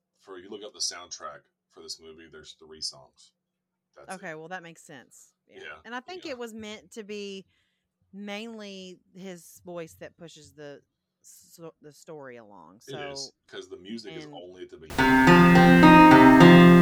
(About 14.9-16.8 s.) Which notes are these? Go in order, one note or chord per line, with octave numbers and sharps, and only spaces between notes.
C3
F3
C4
D#4
C3
F3